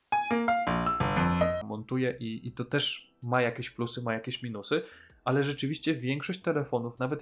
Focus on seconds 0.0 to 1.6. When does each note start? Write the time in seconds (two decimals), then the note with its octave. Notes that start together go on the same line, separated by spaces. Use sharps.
0.12 G#5
0.31 A#3
0.48 F5
0.67 A#1
0.86 E6
1.00 G1
1.16 F2
1.41 D#5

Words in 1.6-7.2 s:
montuje i, i to też ma jakieś plusy, ma jakieś minusy, ale rzeczywiście większość telefonów, nawet